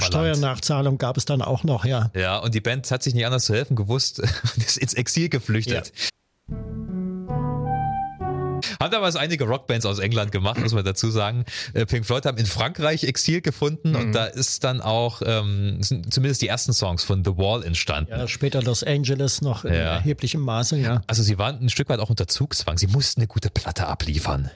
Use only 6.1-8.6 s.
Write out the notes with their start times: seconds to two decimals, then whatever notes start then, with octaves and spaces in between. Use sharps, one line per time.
6.48 D1 D#3 A3
6.88 F#3
7.28 D1 D3 A3 B3
7.65 G5
8.20 F2 C#3 F#4